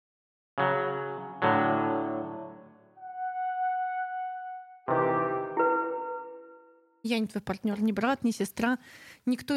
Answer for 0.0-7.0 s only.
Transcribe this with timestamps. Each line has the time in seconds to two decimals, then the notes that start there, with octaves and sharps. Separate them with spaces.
0.58 C#3 F#3
1.42 A2 D3 F#3
2.98 F#5
4.88 C3 D#3 E3 G4
5.57 E4 B4